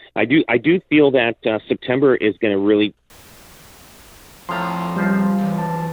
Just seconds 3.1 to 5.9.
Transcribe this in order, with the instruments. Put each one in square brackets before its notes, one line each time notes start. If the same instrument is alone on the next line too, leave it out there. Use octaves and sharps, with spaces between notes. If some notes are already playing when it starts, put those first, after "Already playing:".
[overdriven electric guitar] F2 A#5 [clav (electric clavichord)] A2 F3 [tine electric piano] C6
[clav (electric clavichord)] C#2 F3 C5 [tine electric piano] G3
[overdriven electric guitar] E3 F#3
[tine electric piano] A5